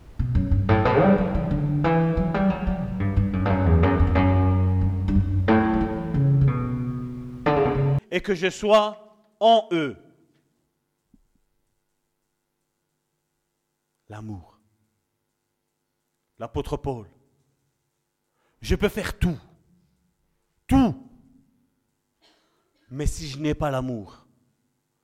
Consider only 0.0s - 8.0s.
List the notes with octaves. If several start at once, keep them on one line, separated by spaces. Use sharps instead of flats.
B2
F#2
G2
A2
B2
G3
F#3
E3
D3
E3
F#3
G3
F#3
F#3
A2
G2
G2
F#2
G2
F#2
E2
F#2
F#2
E2
F#2
G2
G2
F#2
A2
F#3
E3
C#3
C#3
B2
D3
C#3
B2
C#3